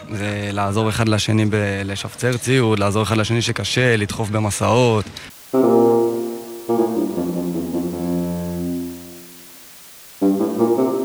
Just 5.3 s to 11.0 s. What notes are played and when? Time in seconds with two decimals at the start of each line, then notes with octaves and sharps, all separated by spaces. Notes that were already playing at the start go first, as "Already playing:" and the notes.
5.53 C3
5.63 A#2
6.69 A#2
6.78 A2
6.96 G2
7.16 F2
7.35 F2
7.54 E2
7.73 F2
7.92 F2
10.21 G2
10.39 A2
10.59 A#2
10.78 C3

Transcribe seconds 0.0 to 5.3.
זה לעזור אחד לשני בלשפצר ציוד, לעזור אחד לשני שקשה, לדחוף במסעות,